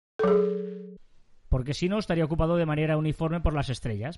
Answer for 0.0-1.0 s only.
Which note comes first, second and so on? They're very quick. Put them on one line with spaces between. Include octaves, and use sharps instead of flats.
A4 F#3 G#4